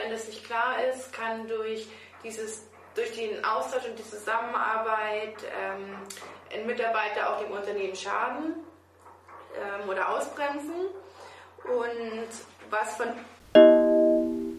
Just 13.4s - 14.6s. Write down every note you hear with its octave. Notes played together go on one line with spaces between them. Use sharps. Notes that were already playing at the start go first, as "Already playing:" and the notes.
B3 E4 G4 D#5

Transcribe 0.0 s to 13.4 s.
wenn das nicht klar ist, kann durch dieses durch den Austausch und die Zusammenarbeit ähm, ein Mitarbeiter auch dem Unternehmen schaden ähm, oder ausbremsen. Und was von,